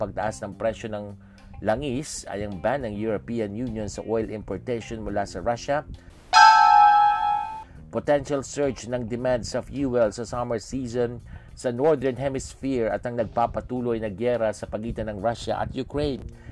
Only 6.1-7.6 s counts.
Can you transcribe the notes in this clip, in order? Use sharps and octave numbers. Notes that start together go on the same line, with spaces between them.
F#5 G#5 A5 E6 G6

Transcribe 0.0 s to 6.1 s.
pagtaas ng presyo ng langis ay ang ban ng European Union sa oil importation mula sa Russia